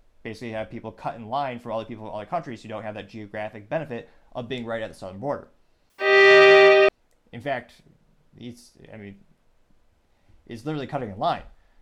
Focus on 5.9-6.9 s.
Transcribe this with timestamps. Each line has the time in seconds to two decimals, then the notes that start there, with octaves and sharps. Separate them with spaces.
6.03 G4 D#5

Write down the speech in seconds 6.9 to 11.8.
In fact, it's I mean, it's literally cutting in line.